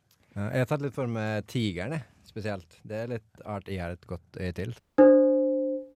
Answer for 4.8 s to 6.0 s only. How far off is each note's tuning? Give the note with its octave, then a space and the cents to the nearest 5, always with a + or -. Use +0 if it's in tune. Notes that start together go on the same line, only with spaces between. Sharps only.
D4 +0 C5 +0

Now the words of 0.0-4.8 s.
Jeg har tatt litt for meg tigeren, spesielt. Det er litt art jeg har et godt øye til.